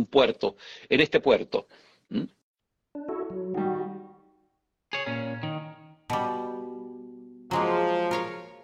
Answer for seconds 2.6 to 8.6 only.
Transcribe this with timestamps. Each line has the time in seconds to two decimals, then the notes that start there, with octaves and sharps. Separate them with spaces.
2.95 D4
3.09 E4 F#4 A4
3.30 F#3
3.54 D#3 G3 F#4
4.93 G#4 C#5
5.06 A#2 C#4
5.43 D#3
6.10 B2 G3
7.51 F3 F#3 G#3 A#3
8.11 A#4 C#5 F5